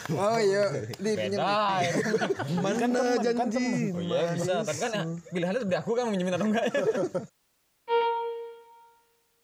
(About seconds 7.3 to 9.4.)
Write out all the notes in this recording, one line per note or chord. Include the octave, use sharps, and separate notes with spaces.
A#4